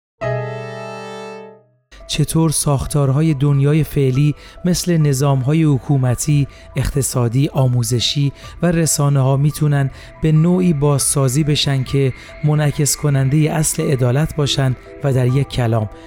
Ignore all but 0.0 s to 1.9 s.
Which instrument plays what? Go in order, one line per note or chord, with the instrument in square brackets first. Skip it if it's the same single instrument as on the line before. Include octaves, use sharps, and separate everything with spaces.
[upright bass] B2 D#4 [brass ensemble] G3 A4 [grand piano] G#4 D#5 E5